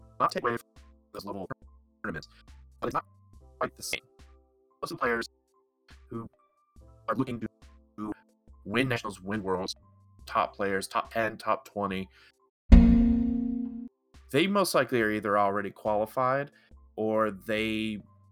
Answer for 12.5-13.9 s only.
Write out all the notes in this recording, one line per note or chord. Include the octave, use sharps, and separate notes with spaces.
A#3 C4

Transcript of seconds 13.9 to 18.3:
they most likely are either already qualified or they